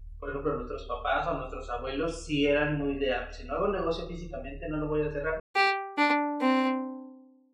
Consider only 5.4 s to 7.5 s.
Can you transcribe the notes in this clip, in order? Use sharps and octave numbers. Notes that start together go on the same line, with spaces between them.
G4
D4
C4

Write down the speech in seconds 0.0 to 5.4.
por ejemplo, nuestros papás o nuestros abuelos sí eran muy de, ah, si no hago negocio físicamente no lo voy a cerrar.